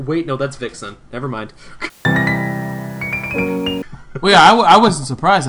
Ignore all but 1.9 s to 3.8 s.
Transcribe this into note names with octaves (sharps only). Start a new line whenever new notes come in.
C3 E3 G3 A6
A#6
B6
C#7
D7
D7
D#7
F#3 A#3 C#4 D7
F7